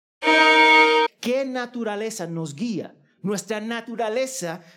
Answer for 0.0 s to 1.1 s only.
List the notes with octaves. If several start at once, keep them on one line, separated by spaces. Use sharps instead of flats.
D#4 A#4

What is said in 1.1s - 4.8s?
¿qué naturaleza nos guía? ¿Nuestra naturaleza